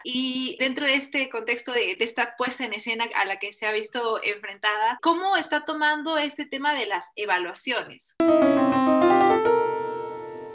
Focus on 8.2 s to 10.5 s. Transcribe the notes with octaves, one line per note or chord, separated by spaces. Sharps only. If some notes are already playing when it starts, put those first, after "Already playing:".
Already playing: E4
D#4
C#4
C4
C4
D#4
F4
G4
G4
A4
A#4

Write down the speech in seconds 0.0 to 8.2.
Y dentro de este contexto de, de, esta puesta en escena a la que se ha visto enfrentada, ¿cómo está tomando este tema de las evaluaciones?